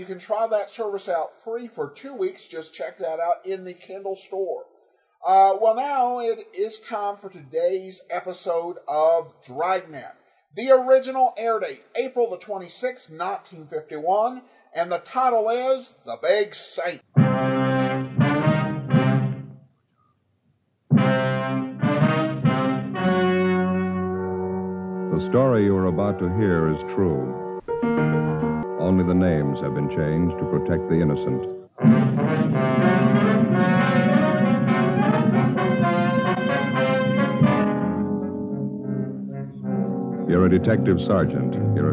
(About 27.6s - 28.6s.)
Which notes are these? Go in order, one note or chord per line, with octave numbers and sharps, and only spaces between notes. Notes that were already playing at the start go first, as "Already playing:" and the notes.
A#4
A#3
D#3
A#4
D#2
A#3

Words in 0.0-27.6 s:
you can try that service out free for two weeks. Just check that out in the Kindle store. Uh, well, now it is time for today's episode of Dragnet. The original air date, April the 26th, 1951, and the title is The Big Saint. The story you are about to hear is true.